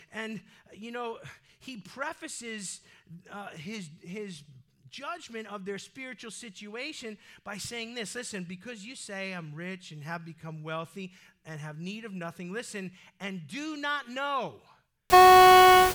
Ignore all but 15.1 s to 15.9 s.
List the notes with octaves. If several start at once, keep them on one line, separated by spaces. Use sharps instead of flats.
F#4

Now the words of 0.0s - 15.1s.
And, you know, he prefaces uh, his, his judgment of their spiritual situation by saying this listen, because you say I'm rich and have become wealthy and have need of nothing, listen, and do not know.